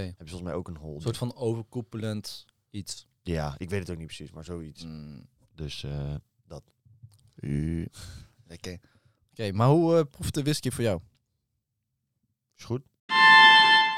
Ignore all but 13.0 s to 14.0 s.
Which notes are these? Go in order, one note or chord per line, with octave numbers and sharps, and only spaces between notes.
A5 C6